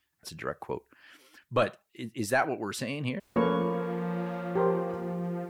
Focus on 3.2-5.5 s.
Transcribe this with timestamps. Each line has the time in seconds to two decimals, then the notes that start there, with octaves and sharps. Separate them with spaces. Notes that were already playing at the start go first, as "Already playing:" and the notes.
3.36 F3 A#3 C#4 A4 B4 C#5 C#6
4.55 G4 A#4 C5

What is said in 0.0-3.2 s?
That's a direct quote. But is that what we're saying here?